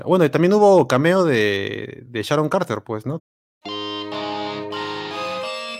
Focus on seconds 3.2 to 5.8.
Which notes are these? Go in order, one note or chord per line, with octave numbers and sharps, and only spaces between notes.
G#2 D#4 F5 C6
C#3 G#3 D#5 E5 C6
D#3 F3 A#5 C6 F6 A#6
F#2 E4 C5 G#5 D#6
A#3 D#5 E7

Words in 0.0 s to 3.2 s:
Bueno, y también hubo cameo de, de Sharon Carter, pues, ¿no?